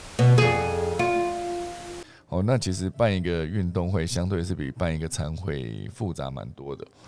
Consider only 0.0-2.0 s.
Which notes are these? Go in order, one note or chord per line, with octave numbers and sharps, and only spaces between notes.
B2
F2 G#4
F4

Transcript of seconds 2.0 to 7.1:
哦，那其实办一个运动会，相对是比办一个餐会复杂蛮多的。